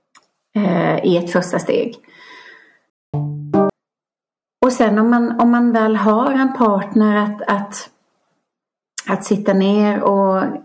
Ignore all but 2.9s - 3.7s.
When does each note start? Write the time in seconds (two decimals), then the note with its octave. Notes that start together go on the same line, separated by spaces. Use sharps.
3.14 D3
3.54 G3 D#4 G4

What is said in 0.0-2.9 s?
eh, i ett första steg.